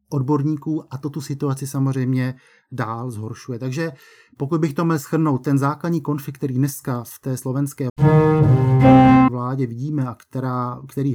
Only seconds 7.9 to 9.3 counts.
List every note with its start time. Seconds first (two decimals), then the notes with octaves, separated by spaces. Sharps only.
8.00 D#3
8.45 C3
8.81 C4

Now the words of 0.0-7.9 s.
odborníků a to tu situaci samozřejmě dál zhoršuje. Takže pokud bych to měl schrnout, ten základní konflikt, který dneska v té slovenské